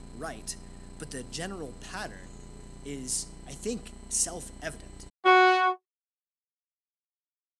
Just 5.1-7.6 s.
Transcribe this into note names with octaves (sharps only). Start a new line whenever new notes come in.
F#4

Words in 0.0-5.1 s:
right, but the general pattern is, I think, self evident.